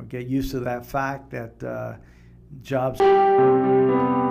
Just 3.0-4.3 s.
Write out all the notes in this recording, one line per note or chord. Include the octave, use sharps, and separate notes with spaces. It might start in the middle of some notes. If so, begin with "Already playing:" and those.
Already playing: G3 G4
G3
C3
G3
B3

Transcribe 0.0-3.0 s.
get used to that fact that uh, jobs